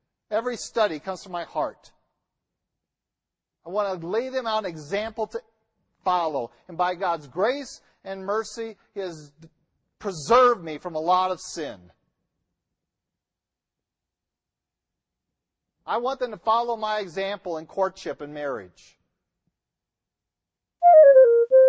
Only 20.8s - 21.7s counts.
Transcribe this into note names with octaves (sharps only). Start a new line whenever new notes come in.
F5
D#5
C#5
C5
A#4
C5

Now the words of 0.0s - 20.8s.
Every study comes from my heart. I want to lay them out an example to follow. And by God's grace and mercy, He has preserved me from a lot of sin. I want them to follow my example in courtship and marriage.